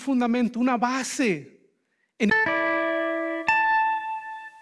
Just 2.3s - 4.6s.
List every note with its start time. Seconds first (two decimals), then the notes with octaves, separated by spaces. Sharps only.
2.31 A4
2.46 E4 D5
3.48 A5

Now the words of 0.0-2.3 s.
fundamento, una base en